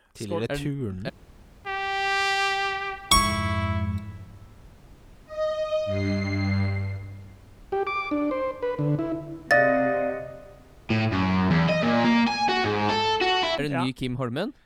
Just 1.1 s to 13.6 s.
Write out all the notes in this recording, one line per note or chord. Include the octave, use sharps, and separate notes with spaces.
G4
F2 G#2 E4 C#6
D#5
G2 C7
G4
D6
D4
C5
B4
D3
E4
C3 D5 D#5 F5 F#5 A6
A2
F#2
E2
D#5
A#2
A#3
G#5
F#4
G#2
A4
F#4
E4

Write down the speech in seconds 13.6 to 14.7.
Er det Ja. ny Kim Holmen?